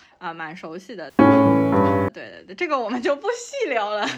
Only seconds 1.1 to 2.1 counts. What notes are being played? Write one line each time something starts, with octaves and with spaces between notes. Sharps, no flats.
A2 C#4
E3
G2